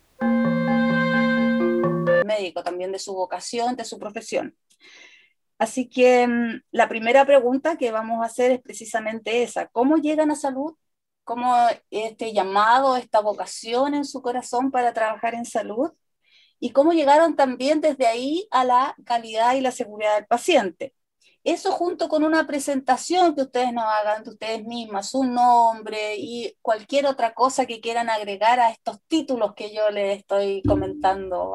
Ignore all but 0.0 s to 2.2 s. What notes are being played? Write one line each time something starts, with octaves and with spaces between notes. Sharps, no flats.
A#3 C5
E3
A#3
E3
A#3
A#3
F4
E3
C5 D5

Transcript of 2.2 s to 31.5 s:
médicos, también de su vocación, de su profesión. Así que em, la primera pregunta que vamos a hacer es precisamente esa, ¿cómo llegan a salud? ¿Cómo este llamado, esta vocación en su corazón para trabajar en salud? y cómo llegaron también desde ahí a la calidad y la seguridad del paciente. Eso junto con una presentación que ustedes nos hagan de ustedes mismas, su nombre y cualquier otra cosa que quieran agregar a estos títulos que yo les estoy comentando